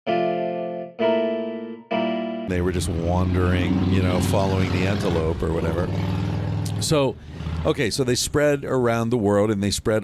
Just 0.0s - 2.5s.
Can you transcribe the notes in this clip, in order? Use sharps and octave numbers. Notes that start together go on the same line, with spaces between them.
C3 F3 A3 D4 F4
A#2 A3 E4 A#4
A#2 G3 A#3 E4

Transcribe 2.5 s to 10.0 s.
they were just wandering, you know, following the antelope or whatever. So, okay, so they spread around the world and they spread